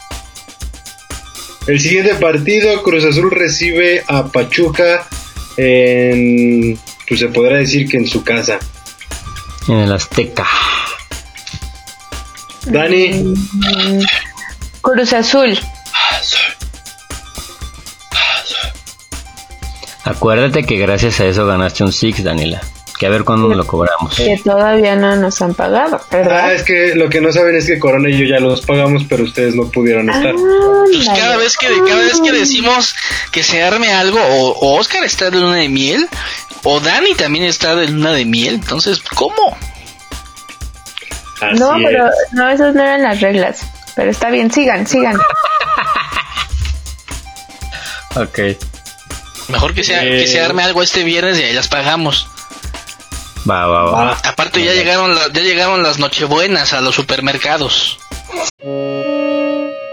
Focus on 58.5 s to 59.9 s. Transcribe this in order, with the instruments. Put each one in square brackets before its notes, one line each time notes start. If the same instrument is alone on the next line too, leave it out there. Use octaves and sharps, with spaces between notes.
[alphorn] C#3 [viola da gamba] C#5 D#5
[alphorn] D4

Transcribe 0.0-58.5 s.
El siguiente partido, Cruz Azul recibe a Pachuca en, pues se podrá decir que en su casa. En el Azteca. Dani, Mm, Cruz Azul. Acuérdate que gracias a eso ganaste un Six, Daniela. Que a ver cuándo nos lo cobramos. Que todavía no nos han pagado, ah, ¿verdad? es que lo que no saben es que Corona y yo ya los pagamos, pero ustedes no pudieron estar. Pues cada vez que cada vez que decimos que se arme algo o, o Oscar está de luna de miel o Dani también está de luna de miel, entonces ¿cómo? Así No, es. pero no, esas no eran las reglas. Pero está bien, sigan, sigan. Ok. Mejor que sea Eh. que se arme algo este viernes y ahí las pagamos. Va, va, va. Va. Aparte ya llegaron la- ya llegaron las nochebuenas a los supermercados.